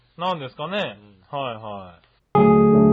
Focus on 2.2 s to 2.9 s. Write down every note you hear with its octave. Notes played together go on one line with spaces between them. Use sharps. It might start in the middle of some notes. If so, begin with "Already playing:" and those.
D3 F#3 A3 G#4
D3 F#3 A3